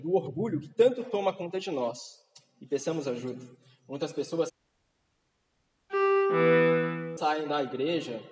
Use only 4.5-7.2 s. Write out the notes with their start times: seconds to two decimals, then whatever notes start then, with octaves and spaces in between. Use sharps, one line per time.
5.91 G4
6.31 E3 B3